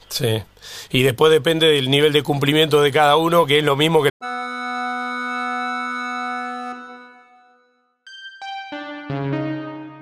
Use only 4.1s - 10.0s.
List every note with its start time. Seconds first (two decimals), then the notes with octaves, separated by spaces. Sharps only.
4.22 B3 F#5 E6
8.07 G6
8.42 G5
8.72 D4
9.10 C#3
9.33 D#4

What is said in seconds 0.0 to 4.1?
Sí, y después depende del nivel de cumplimiento de cada uno, que es lo mismo que